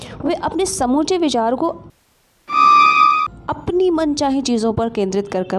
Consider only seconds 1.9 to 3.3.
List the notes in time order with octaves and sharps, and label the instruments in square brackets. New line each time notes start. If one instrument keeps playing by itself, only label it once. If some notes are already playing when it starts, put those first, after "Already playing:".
[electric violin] D6 D#6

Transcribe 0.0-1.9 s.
वे अपने समूचे विचार को